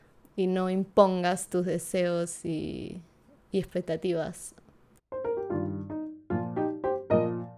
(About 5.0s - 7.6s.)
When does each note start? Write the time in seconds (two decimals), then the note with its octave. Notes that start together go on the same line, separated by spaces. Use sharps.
5.12 C5
5.24 A#4
5.37 G4
5.50 G2 D#3 G3 F4
5.90 D#4
6.30 A#2 F3 F4
6.56 D#4 G4
6.84 G4 C5
7.10 A#2 F3 A#4 D#5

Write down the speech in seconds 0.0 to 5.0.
y no impongas tus deseos y, expectativas.